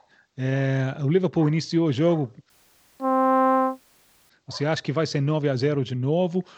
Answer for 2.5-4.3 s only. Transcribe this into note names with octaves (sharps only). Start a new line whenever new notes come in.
C4